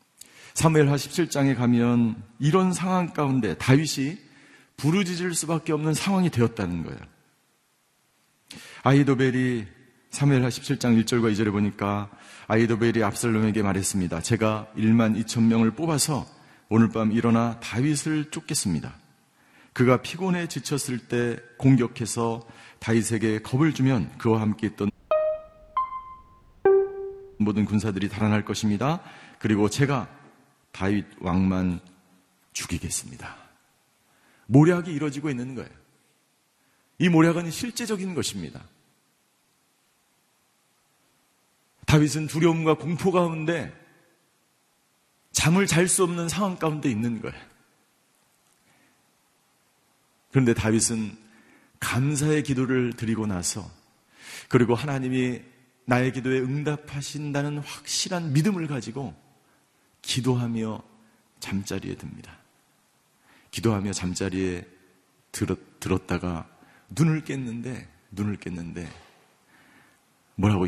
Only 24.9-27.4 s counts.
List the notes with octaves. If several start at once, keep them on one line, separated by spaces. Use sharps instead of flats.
D#5
C6
G4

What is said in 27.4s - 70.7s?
모든 군사들이 달아날 것입니다. 그리고 제가 다윗 왕만 죽이겠습니다. 모략이 이루어지고 있는 거예요. 이 모략은 실제적인 것입니다. 다윗은 두려움과 공포 가운데 잠을 잘수 없는 상황 가운데 있는 거예요. 그런데 다윗은 감사의 기도를 드리고 나서 그리고 하나님이 나의 기도에 응답하신다는 확실한 믿음을 가지고 기도하며 잠자리에 듭니다. 기도하며 잠자리에 들었, 들었다가 눈을 깼는데, 눈을 깼는데, 뭐라고